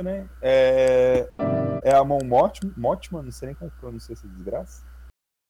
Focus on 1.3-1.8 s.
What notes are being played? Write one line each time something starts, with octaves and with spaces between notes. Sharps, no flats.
F2 C3 D#3 G3 D5 E5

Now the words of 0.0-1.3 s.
né? É,